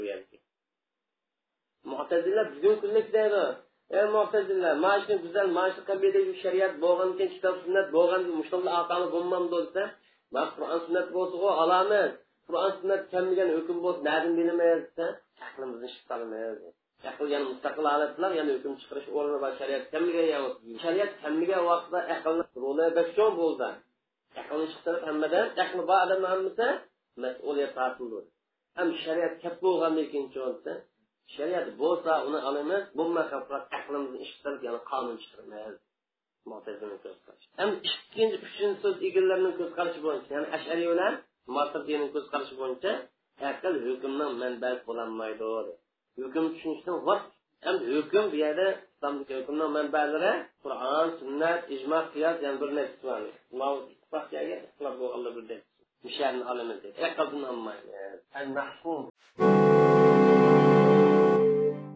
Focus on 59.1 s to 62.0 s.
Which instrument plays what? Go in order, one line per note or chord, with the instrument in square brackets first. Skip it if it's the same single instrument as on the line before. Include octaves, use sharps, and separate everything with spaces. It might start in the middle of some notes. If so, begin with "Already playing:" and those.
[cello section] D3 G3 C4 [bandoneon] E3 F#4 [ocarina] A4